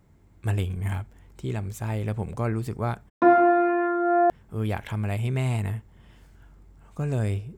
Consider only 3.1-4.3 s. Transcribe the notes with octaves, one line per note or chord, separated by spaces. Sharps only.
F4